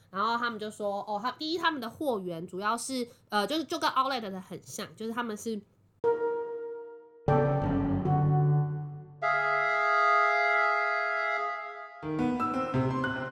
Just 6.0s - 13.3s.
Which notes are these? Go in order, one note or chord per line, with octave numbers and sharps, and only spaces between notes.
A#4
C#3 B3 A4 D5 G5
G1 F#2 C#4
D3 F#4
G#4 E5 F5
D#3
B3
E6
C4
C3
C6
F#6
C4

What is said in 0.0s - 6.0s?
然后他们就说，哦，他第一，他们的货源主要是，呃，就是就跟 Outlet 的很像，就是他们是